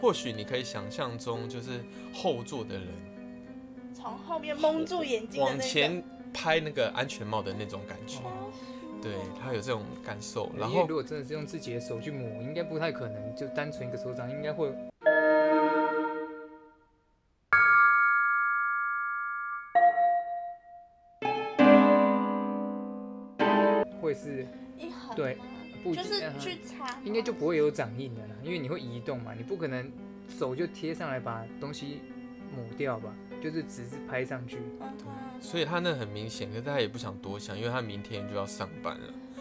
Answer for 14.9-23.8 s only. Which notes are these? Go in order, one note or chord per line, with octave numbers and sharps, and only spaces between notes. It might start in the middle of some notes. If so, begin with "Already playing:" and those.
D#4 A#4 D#5
D6 F6 G#6 C#7
F5
A4 G#5
G#3 B3 C4 D4 D5
G3 G#3 D#4 E4 A4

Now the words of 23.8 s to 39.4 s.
会是对不就是嗯去擦，应该就不会有掌印的啦，因为你会移动嘛，你不可能手就贴上来把东西抹掉吧，就是只是拍上去。对。所以他那很明显，可是他也不想多想，因为他明天就要上班了，